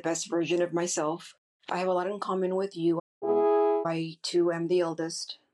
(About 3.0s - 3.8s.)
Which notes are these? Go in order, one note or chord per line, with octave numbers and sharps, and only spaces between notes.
B2 G#3 B3 E4 G#4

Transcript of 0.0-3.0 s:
best version of myself. I have a lot in common with you.